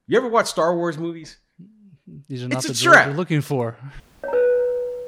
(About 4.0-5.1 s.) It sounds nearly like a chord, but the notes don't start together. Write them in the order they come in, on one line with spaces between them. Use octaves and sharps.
C#5 A#5 B4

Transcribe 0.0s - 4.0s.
You ever watch Star Wars movies? These are not It's the trap. you're looking for.